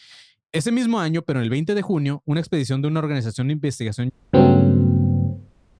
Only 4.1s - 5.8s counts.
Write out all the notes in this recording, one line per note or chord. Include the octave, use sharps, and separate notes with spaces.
G2 C#3 F#3 A3 B3 C4